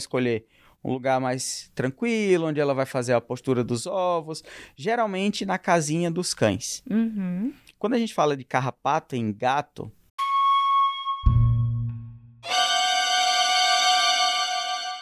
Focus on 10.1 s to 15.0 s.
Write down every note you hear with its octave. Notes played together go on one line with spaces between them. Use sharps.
C#6
A#2
F5 F#5 D6 F#6 G6